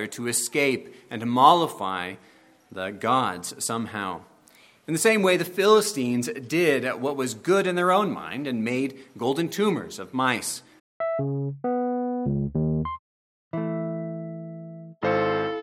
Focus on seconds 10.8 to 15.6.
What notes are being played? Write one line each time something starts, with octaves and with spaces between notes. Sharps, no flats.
E5
C#3
B3
C#2
D#2
C6
E3 A3 E5
G#1 E4 A4 C5 F5 C6 C#7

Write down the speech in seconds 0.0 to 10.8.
to escape and to mollify the gods somehow. In the same way, the Philistines did what was good in their own mind and made golden tumors of mice